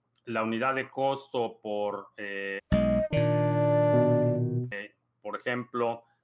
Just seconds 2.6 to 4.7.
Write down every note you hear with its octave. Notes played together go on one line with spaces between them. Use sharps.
B1 G#3 D#5
A#2 D#3 D4 D5
B2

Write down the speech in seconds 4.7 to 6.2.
por ejemplo,